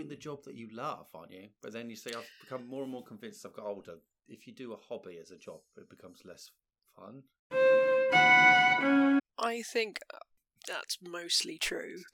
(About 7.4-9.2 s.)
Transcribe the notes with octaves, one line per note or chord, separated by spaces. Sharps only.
C5
F#5 B5
C#4